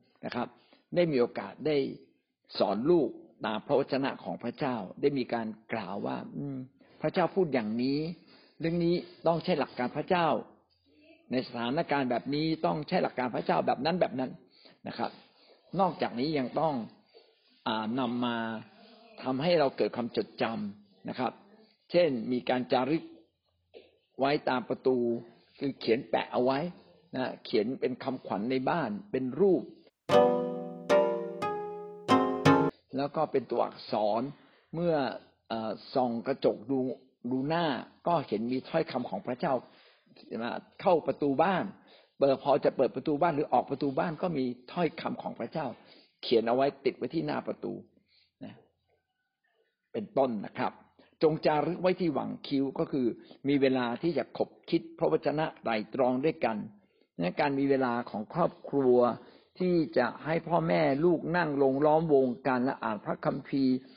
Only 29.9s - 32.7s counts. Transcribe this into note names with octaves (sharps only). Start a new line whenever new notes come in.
F3 G3 B3
F3 G3 A#4
G#4
F#3 G#3 C4 C5
D#3 F3 G#3 C#4 D#4 A4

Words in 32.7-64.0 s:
แล้วก็เป็นตัวอักษรเมื่อส่องกระจกดูดูหน้าก็เห็นมีถ้อยคำของพระเจ้าเข้าประตูบ้านเปิดพอจะเปิดประตูบ้านหรือออกประตูบ้านก็มีถ้อยคำของพระเจ้าเขียนเอาไว้ติดไว้ที่หน้าประตูนะเป็นต้นนะครับจงจารึกไว้ที่หวังคิ้วก็คือมีเวลาที่จะขบคิดพระวจนะไตรตรองด้วยกันนะการมีเวลาของครอบครัวที่จะให้พ่อแม่ลูกนั่งลงล้อมวงกันและอ่านพระคัมภีร์